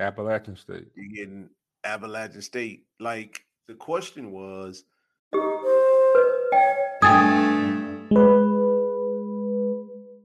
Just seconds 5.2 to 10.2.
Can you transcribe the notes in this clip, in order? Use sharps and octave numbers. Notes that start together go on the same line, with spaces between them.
D#4 G4 D#5
C5
B4 D#5
C#5 D#5 G5
G2 A3 G5 G#5 D#6 G#6 A6
G#3 B4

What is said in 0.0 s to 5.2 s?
Appalachian State. You getting Appalachian State. Like the question was,